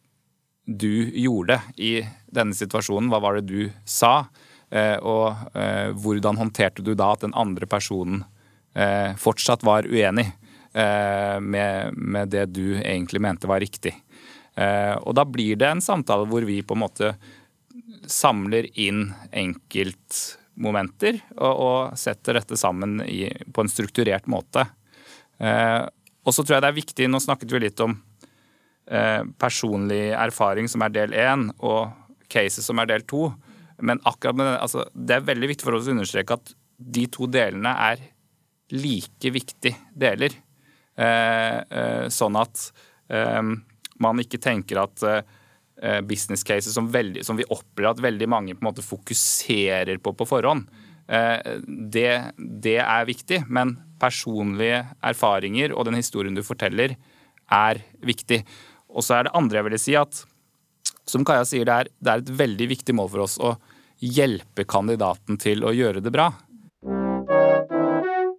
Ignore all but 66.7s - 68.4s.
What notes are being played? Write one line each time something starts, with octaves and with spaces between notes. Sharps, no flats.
C2 G3
D#3 F#3 C#4 D#4 C#5
D#3 E3 C4 D4 E4
F#4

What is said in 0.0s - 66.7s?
du gjorde i denne situasjonen? Hva var det du sa? Eh, og eh, hvordan håndterte du da at den andre personen eh, fortsatt var uenig med, det du egentlig mente var riktig? Og da blir det en samtale hvor vi på en måte samler inn enkeltmomenter og, og setter dette sammen på en strukturert måte. Og så tror jeg det er viktig, nå snakket vi litt om personlig erfaring som er del én, og cases som er del to. Men akkurat med det, altså, det er veldig viktig for oss å understreke at de to delene er like viktige deler. Eh, eh, sånn at eh, man ikke tenker at eh, business cases som, veldig, som, vi opplever at veldig mange på en måte fokuserer på på forhånd, eh, det, det, er viktig. Men personlige erfaringer og den historien du forteller, er viktig. Og så er det andre jeg ville si at som Kaja sier, det er, det er, et veldig viktig mål for oss å hjelpe kandidaten til å gjøre det bra.